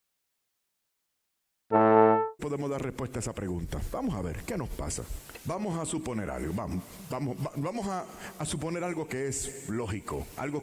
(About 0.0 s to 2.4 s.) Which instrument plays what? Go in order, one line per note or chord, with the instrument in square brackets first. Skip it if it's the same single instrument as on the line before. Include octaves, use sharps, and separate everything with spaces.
[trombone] A2 [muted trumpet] A4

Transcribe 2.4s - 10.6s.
podemos dar respuesta a esa pregunta. Vamos a ver, ¿qué nos pasa? Vamos a suponer algo, vamos, vamos, vamos a, a suponer algo que es lógico, algo